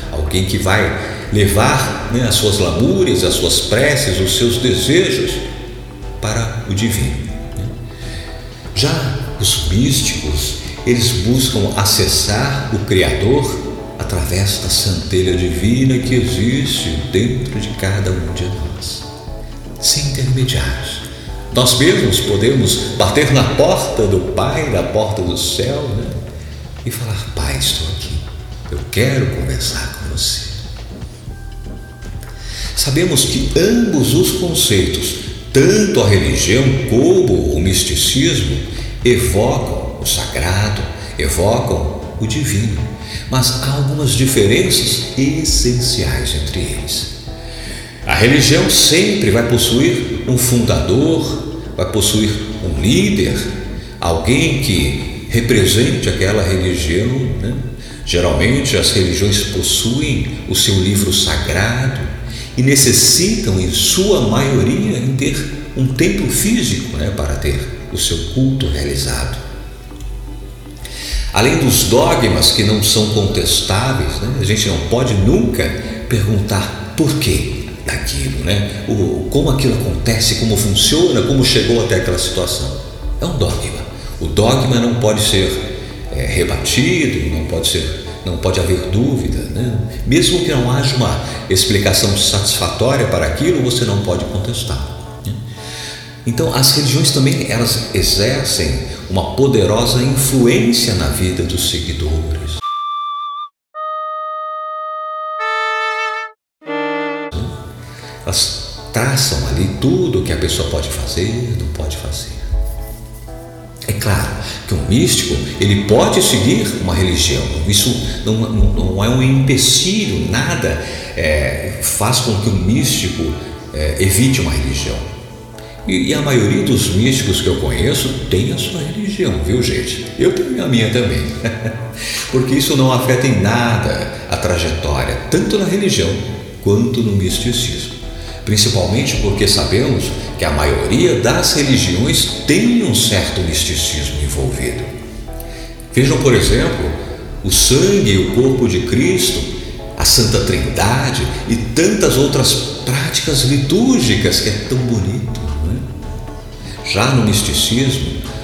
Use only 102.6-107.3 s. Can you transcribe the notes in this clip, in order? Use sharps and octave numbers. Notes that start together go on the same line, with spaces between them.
D6
D#5
A4
D#3 D4